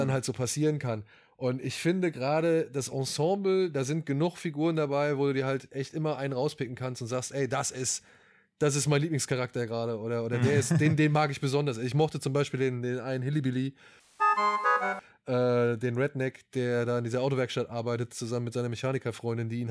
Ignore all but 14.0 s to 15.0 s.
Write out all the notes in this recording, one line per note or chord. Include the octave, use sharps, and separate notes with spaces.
G#4 A5
G#3 C6
G#4 B4 C#5
G3 F#5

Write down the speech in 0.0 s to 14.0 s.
dann halt so passieren kann. Und ich finde gerade das Ensemble, da sind genug Figuren dabei, wo du dir halt echt immer einen rauspicken kannst und sagst, ey, das ist, das ist mein Lieblingscharakter gerade oder, oder der ist, den, den mag ich besonders. Ich mochte zum Beispiel den, den einen Hillybilly,